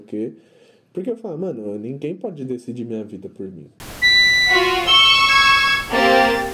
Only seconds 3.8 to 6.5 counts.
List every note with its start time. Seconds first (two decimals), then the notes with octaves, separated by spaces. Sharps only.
4.02 B6
4.49 F4 F#4
4.87 C#6 E6 G7
5.29 G#6
5.93 A#3 C4 G4 A6